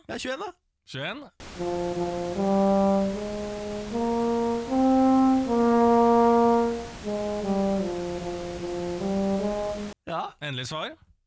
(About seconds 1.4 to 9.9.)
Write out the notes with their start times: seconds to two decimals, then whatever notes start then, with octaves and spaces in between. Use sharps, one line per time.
1.57 F3
1.96 F3
2.35 G3
3.14 G#3
3.92 A#3
4.69 C4
5.47 A#3
7.04 G#3
7.43 G3
7.81 F3
8.21 F3
8.60 F3
9.00 G3
9.39 G#3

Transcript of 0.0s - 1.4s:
Ja, 21, da. 21.